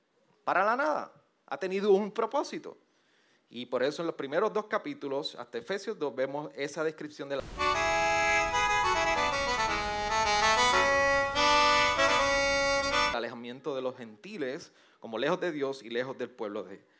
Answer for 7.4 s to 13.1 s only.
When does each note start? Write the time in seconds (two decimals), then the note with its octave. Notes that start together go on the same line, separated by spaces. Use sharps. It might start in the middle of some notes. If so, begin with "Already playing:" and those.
7.58 D4 F#4
7.74 E4 G#4
8.53 G#4 B4
8.68 G#4 B4
8.84 F#4 A4
8.95 E4 G#4
9.05 E4 G#4
9.16 B3 D4
9.31 C#4
9.47 B3
9.58 A3
9.68 E3 G#3
10.09 A3
10.25 G#3
10.41 A3
10.57 B3
10.72 F#3 A3 C#4
11.35 B3 D4
11.98 C#4 E4
12.08 B3 D4
12.18 C#4
12.82 C#4
12.91 B3 D4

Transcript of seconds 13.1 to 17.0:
alejamiento de los gentiles como lejos de Dios y lejos del pueblo de,